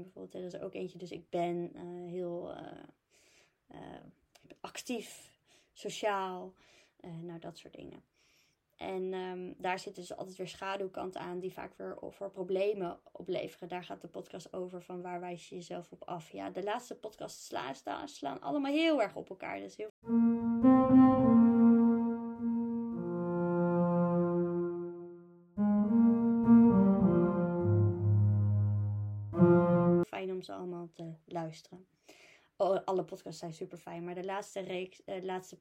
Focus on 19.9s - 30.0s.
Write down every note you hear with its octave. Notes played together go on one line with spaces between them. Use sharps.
A#3
C4
C4
A#3
A#3
F3
G#3
A#3
A#3
G3
F3
G#2
G#2
F3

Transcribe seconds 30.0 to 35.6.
fijn om ze allemaal te luisteren. Oh, alle podcasts zijn super fijn, maar de laatste, reeks, uh, laatste